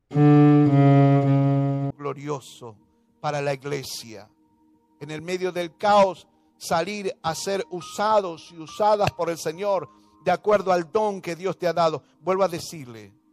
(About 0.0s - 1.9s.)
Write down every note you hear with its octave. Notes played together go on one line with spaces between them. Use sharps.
D3
C#3
C#3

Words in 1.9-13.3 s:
glorioso para la iglesia. En el medio del caos, salir a ser usados y usadas por el Señor de acuerdo al don que Dios te ha dado. Vuelvo a decirle,